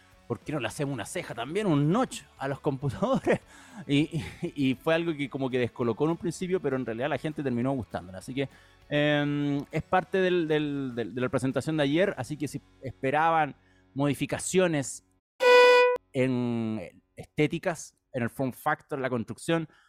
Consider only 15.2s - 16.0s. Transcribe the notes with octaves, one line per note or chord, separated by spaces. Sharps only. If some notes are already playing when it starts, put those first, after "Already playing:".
B4